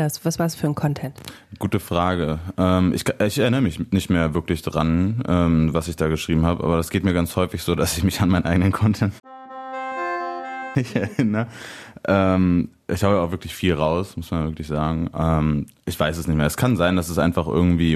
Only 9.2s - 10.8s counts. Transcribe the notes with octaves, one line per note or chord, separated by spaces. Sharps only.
C4
C4
C5
F4
C4
C5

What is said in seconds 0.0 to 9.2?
das? Was war es für ein Content? Gute Frage. Ähm, ich, ich, erinnere mich nicht mehr wirklich dran, ähm, was ich da geschrieben habe, aber das geht mir ganz häufig so, dass ich mich an meinen eigenen Content